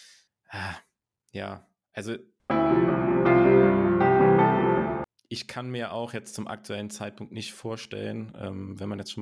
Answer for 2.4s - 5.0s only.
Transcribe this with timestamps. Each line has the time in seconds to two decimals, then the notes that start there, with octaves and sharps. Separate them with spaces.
2.50 D2 E4
2.70 C3 F3
2.88 C2
3.07 C3 F3
3.25 C2 F4
3.45 C3 G3
3.63 G2
3.83 F3
4.00 C2 G4
4.19 C3 E3 G3
4.38 C2 A4
4.57 C3 F3
4.77 D2